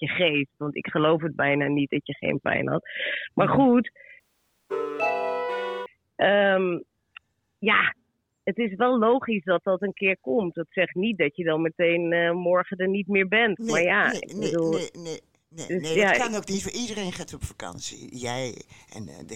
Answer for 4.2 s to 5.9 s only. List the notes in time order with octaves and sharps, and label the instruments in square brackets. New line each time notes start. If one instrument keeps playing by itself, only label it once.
[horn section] D3 [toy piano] G4 A4 A#4
[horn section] C3 G3 E5 [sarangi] B4 [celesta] F5 G#5 E7
[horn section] G3 F#4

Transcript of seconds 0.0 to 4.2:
je geest. Want ik geloof het bijna niet dat je geen pijn had. Maar goed,